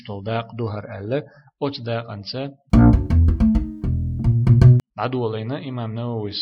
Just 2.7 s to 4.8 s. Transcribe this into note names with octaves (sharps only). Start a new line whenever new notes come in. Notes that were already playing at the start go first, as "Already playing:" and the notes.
A#1
F#2
E2
E4
A3
D#4
E1
A#2
A#2
B2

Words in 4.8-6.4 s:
عدو لنا إمام نووي